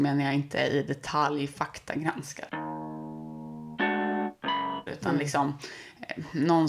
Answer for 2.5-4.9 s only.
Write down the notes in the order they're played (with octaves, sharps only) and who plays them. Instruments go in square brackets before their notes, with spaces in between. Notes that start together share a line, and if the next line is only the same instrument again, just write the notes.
[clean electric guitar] D#2
G#3 A3 D4 F#4
C#2 F#2 B5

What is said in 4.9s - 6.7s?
utan liksom eh, någon